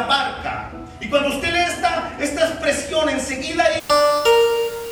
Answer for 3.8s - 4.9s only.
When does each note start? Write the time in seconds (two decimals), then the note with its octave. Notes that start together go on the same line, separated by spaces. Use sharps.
3.90 D4
4.25 A#4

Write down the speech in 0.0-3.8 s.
barca. Y cuando usted lee esta, esta expresión, enseguida